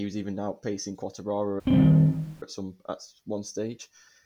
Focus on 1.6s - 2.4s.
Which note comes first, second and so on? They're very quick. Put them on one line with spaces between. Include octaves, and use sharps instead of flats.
C4 E3 G3 D#3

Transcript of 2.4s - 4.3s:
at some at one stage.